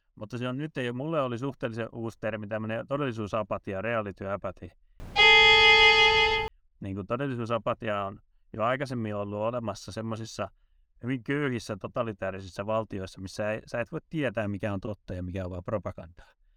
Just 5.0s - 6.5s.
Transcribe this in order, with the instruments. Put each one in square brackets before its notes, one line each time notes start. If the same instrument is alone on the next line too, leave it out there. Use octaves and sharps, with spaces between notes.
[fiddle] G#4 A4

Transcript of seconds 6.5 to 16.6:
Niin kuin todellisuusapatia on jo aikaisemmin ollut olemassa semmoisissa hyvin köyhissä totalitaarisissa valtioissa, missä ei, sä et voi tietää, mikä on totta ja mikä on vain propagandaa.